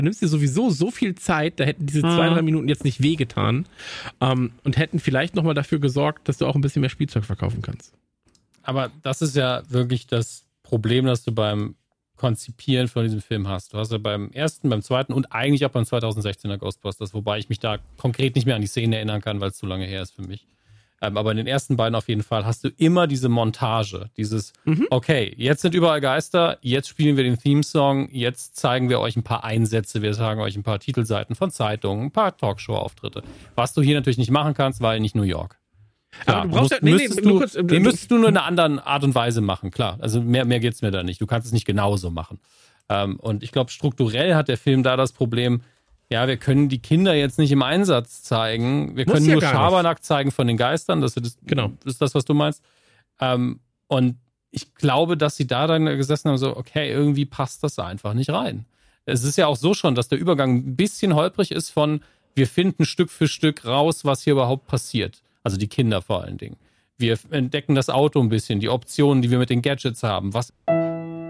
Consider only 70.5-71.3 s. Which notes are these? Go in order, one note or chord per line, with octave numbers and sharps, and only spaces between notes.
E3 E5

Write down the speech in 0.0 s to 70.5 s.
Du nimmst dir sowieso so viel Zeit, da hätten diese zwei, mhm. drei Minuten jetzt nicht wehgetan ähm, und hätten vielleicht nochmal dafür gesorgt, dass du auch ein bisschen mehr Spielzeug verkaufen kannst. Aber das ist ja wirklich das Problem, das du beim Konzipieren von diesem Film hast. Du hast ja beim ersten, beim zweiten und eigentlich auch beim 2016er Ghostbusters, wobei ich mich da konkret nicht mehr an die Szene erinnern kann, weil es zu lange her ist für mich. Ähm, aber in den ersten beiden auf jeden Fall hast du immer diese Montage, dieses, mhm. okay, jetzt sind überall Geister, jetzt spielen wir den Theme-Song, jetzt zeigen wir euch ein paar Einsätze, wir sagen euch ein paar Titelseiten von Zeitungen, ein paar Talkshow-Auftritte. Was du hier natürlich nicht machen kannst, weil nicht New York. Aber du brauchst musst, ja, nee, nee, du, kurz, den äh, müsstest du nur in einer anderen Art und Weise machen, klar. Also mehr, mehr geht's mir da nicht. Du kannst es nicht genauso machen. Ähm, und ich glaube, strukturell hat der Film da das Problem, ja, wir können die Kinder jetzt nicht im Einsatz zeigen. Wir Muss können ja nur Schabernack zeigen von den Geistern. Das ist, genau. das, ist das, was du meinst. Ähm, und ich glaube, dass sie da dann gesessen haben, so, okay, irgendwie passt das einfach nicht rein. Es ist ja auch so schon, dass der Übergang ein bisschen holprig ist von, wir finden Stück für Stück raus, was hier überhaupt passiert. Also die Kinder vor allen Dingen. Wir entdecken das Auto ein bisschen, die Optionen, die wir mit den Gadgets haben, was